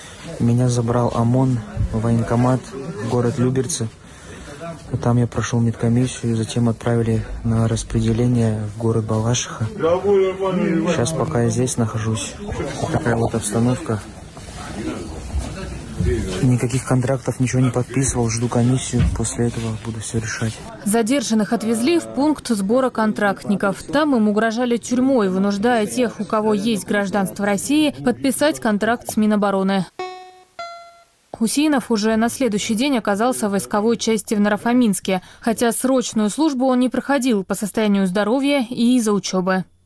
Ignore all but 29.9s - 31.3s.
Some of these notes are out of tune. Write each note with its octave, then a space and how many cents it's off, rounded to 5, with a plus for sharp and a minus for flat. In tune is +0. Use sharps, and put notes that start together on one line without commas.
F#4 -5
F5 -35